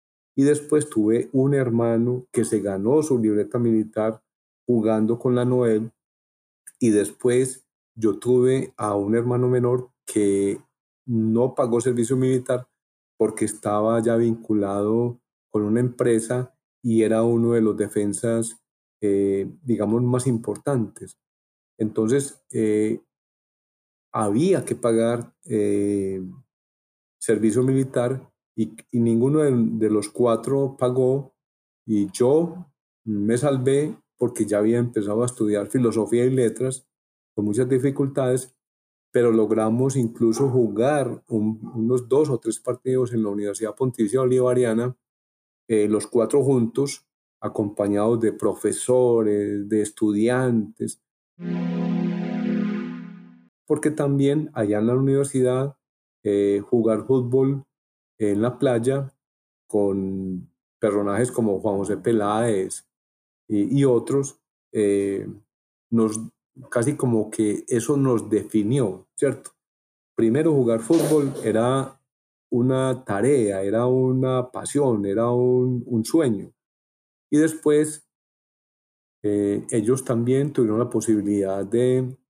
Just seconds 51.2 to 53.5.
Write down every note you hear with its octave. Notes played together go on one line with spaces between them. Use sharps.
F3 G#3 B3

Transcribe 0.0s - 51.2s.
y después tuve un hermano que se ganó su libreta militar jugando con la Noel. Y después yo tuve a un hermano menor que no pagó servicio militar porque estaba ya vinculado con una empresa y era uno de los defensas, eh, digamos, más importantes. Entonces, eh, había que pagar eh, servicio militar y, ninguno de, los cuatro pagó y yo me salvé porque ya había empezado a estudiar filosofía y letras con muchas dificultades, pero logramos incluso jugar unos dos o tres partidos en la Universidad Pontificia Bolivariana, eh, los cuatro juntos, acompañados de profesores, de estudiantes,